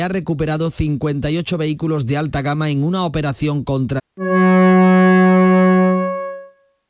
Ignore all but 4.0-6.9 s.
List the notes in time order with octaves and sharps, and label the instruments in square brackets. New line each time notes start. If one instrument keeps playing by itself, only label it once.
[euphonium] F#3 [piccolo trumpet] C#5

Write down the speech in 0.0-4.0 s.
ha recuperado 58 vehículos de alta gama en una operación contra